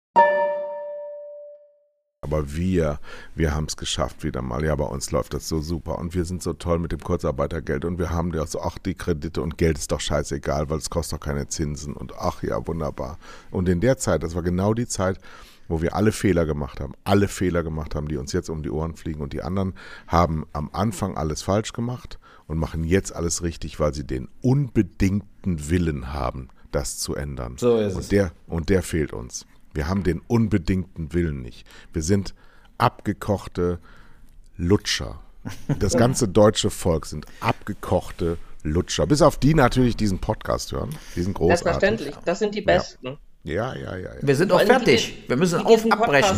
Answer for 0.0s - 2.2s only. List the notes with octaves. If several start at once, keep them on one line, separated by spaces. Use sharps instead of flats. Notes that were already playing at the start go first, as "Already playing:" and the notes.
D5 A#5